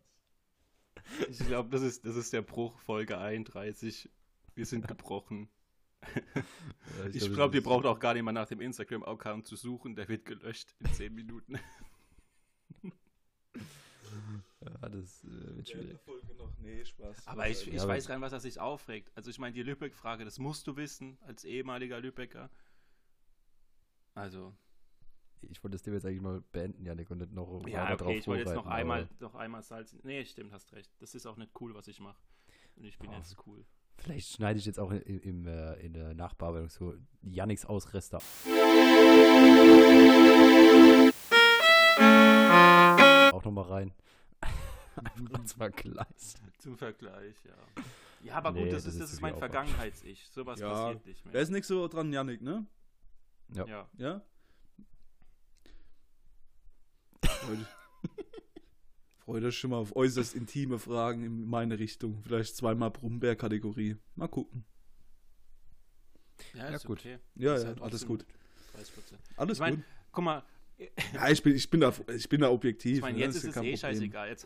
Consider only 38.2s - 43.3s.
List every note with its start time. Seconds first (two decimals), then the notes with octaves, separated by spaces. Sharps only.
38.43 C4 E4 A4
41.32 A#4
41.62 E5
41.98 A3 C#4
42.50 F3
42.98 C#4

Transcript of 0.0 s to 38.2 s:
ich. Ich glaube, das ist, das ist der Bruch, Folge 31. Wir sind gebrochen. Ja, ich glaube, glaub, ihr braucht auch gar nicht mal nach dem Instagram-Account zu suchen. Der wird gelöscht in 10 Minuten. Ja, das äh, wird schwierig. Nee, Spaß. Aber ich, ich ja, weiß rein, was er sich aufregt. Also ich meine, die Lübeck-Frage, das musst du wissen, als ehemaliger Lübecker. Also. Ich wollte das Thema jetzt eigentlich mal beenden, Janik, und nicht noch Ja, okay, drauf ich wollte jetzt noch einmal, noch einmal Salz. Nee, stimmt, hast recht. Das ist auch nicht cool, was ich mache. Und ich bin oh. jetzt cool. Vielleicht schneide ich jetzt auch in, in, äh, in der Nachbearbeitung so Janiks Ausreste